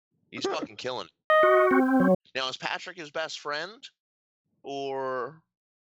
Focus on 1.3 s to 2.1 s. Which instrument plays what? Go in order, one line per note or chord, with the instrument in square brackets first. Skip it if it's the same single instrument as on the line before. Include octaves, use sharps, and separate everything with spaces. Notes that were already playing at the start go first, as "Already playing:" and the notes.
Already playing: [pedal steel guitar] D#5
[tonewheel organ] F#4
C4
F#3